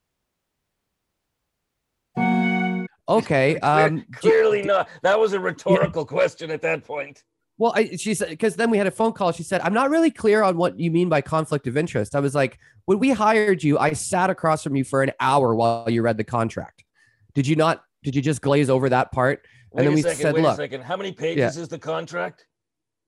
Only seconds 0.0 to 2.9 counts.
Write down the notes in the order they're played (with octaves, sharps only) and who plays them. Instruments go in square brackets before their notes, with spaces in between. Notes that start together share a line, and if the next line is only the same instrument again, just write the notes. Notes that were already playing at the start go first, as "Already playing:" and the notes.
[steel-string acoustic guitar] F#3 A#3 [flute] F#5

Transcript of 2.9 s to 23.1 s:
Okay. Um, Clearly not. That was a rhetorical yeah. question at that point. Well, I, she said, because then we had a phone call. She said, I'm not really clear on what you mean by conflict of interest. I was like, when we hired you, I sat across from you for an hour while you read the contract. Did you not? Did you just glaze over that part? Wait and then we second, said, wait look, a second. How many pages yeah. is the contract?